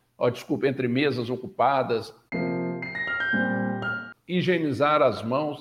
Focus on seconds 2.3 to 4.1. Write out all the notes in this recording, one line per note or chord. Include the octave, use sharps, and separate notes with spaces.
C3 F3 A#3 C7
C7
A#6
F6
G6
A#2 G3 C4
F6